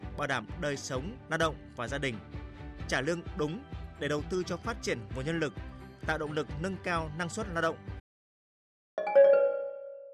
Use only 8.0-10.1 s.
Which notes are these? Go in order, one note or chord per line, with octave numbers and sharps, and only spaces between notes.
D#5
G#5
C#5
D5
B4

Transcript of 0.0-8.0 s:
bảo đảm đời sống lao động và gia đình. Trả lương đúng để đầu tư cho phát triển nguồn nhân lực, tạo động lực nâng cao năng suất lao động